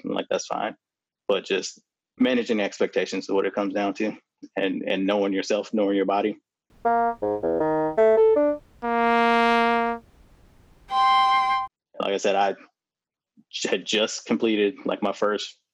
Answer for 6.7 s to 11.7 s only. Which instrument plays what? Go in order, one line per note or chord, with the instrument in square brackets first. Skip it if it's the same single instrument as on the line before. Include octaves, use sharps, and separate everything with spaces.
[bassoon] A#3
G#2
E2
D#3
A3
A4
D4
[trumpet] A#3
[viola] G5 C6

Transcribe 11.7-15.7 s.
Like I said, I had just completed like my first